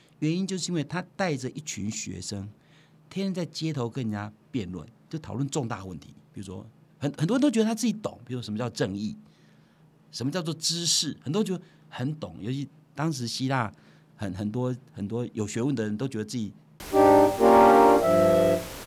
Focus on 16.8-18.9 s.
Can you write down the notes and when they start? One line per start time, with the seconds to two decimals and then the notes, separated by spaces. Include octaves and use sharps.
16.93 G#2 D4 D#4 G4
17.40 A#3 C#4 D4 F4 G4 A#4
18.02 G2 F3 E5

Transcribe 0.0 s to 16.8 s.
原因就是因为他带着一群学生，天天在街头跟人家辩论，就讨论重大问题。比如说，很很多人都觉得他自己懂，比如什么叫正义，什么叫做知识，很多就很懂。尤其当时希腊很很多很多有学问的人都觉得自己